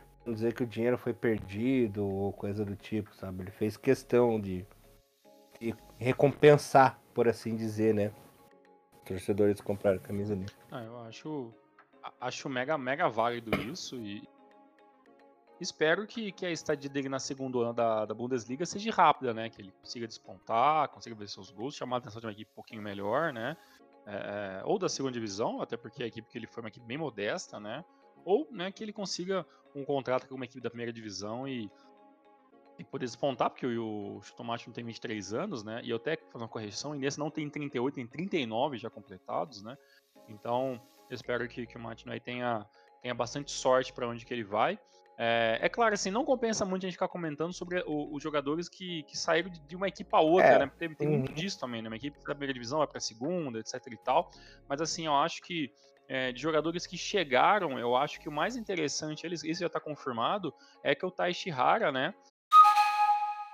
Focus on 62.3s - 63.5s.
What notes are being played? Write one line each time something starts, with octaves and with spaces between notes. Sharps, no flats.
D#6
G#5
G#5